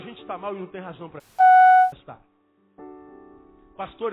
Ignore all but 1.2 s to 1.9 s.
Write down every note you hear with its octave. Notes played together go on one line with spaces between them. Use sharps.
F#5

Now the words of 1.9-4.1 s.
estar? Pastor,